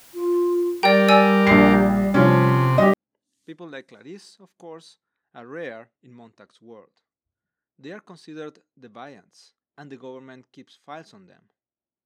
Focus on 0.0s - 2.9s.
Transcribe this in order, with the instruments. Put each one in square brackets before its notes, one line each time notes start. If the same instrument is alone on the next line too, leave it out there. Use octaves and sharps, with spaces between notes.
[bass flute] F4
[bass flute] G3 [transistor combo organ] G4 A#4 [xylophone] D5 G5
[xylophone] D5 G#5 E6
[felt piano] A#1 C7
[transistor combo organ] C3 [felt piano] F3 C#4
[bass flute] G3 [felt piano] G4 D#5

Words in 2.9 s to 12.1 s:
People like Clarisse, of course, are rare in Montag's world. They are considered the deviants, and the government keeps files on them.